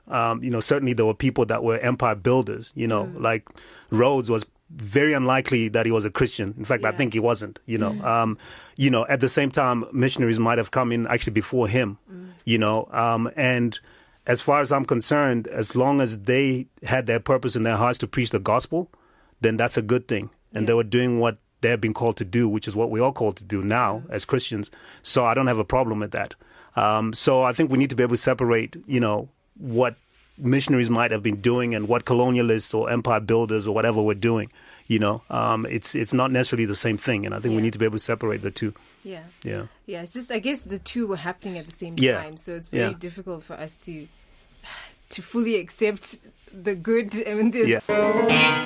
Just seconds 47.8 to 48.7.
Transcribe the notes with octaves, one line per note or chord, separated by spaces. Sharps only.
G#3
A3
A#3
D#3 B3